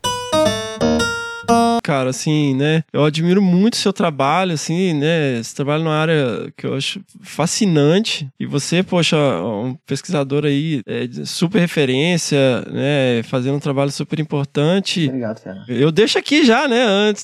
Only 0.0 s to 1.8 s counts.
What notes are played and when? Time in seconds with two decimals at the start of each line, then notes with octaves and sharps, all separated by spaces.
0.04 B4
0.33 D#4
0.46 A3
0.81 D#2
0.99 A#4
1.49 A#3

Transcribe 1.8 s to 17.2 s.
cara. Assim, né? Eu admiro muito o seu trabalho, assim, né? Você trabalha numa área que eu acho fascinante. E você, poxa, um pesquisador aí, é, super referência, né? Fazendo um trabalho super importante. Obrigado, Fernando. Eu deixo aqui já, né? Antes